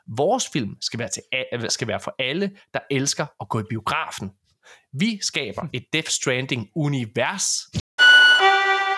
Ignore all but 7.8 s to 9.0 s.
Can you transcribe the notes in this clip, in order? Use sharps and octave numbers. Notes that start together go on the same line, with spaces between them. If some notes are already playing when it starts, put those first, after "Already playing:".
F#6
G4